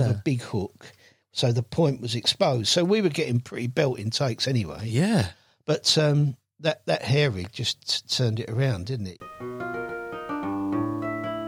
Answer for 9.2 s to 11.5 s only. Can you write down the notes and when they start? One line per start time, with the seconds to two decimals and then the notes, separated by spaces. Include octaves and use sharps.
9.21 D#5
9.40 B2
9.60 F4
9.74 A#4
9.89 A#4
10.12 D#4
10.29 D4
10.43 G2
10.72 A2
11.02 E5
11.24 E4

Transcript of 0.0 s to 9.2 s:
of a big hook, so the point was exposed. So we were getting pretty belt intakes anyway. Yeah. But um, that that hair rig just turned it around, didn't it?